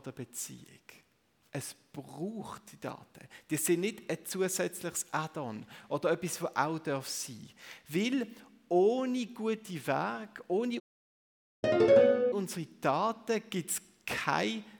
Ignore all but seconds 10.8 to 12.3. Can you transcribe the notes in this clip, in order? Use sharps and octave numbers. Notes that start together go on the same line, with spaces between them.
D#5
F4
A4
C#5
B3